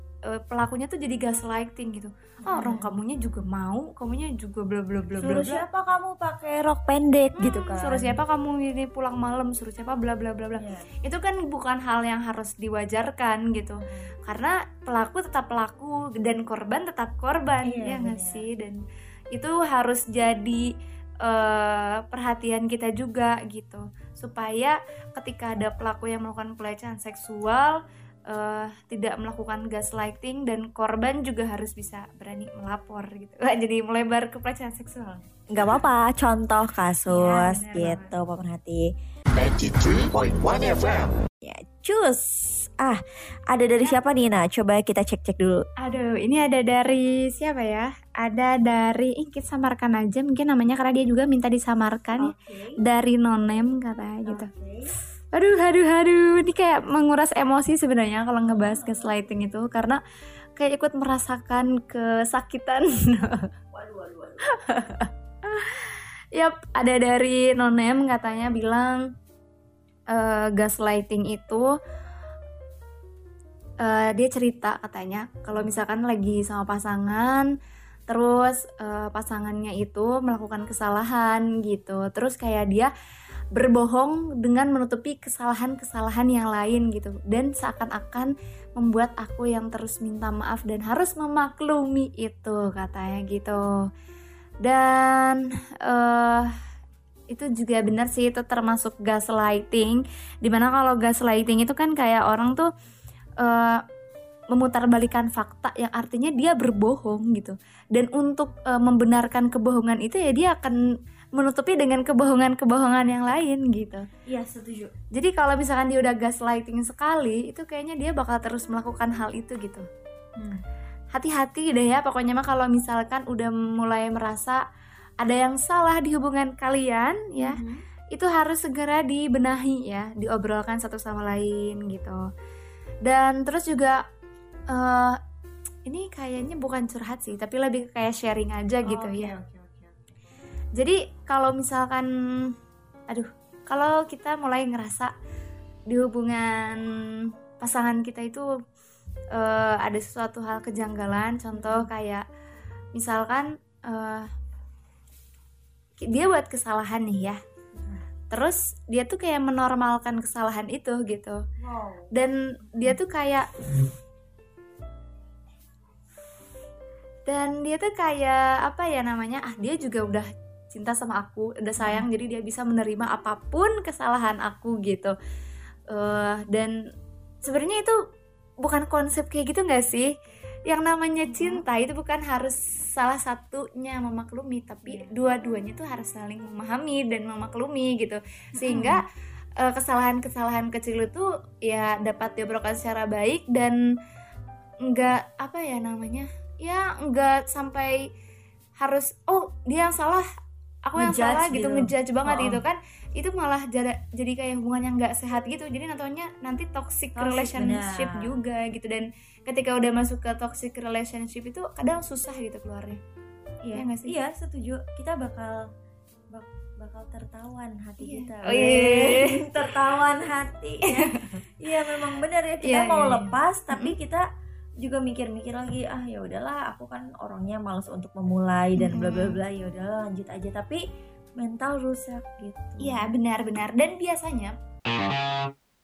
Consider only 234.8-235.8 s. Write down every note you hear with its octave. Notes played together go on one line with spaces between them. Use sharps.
A#2
G2
C#3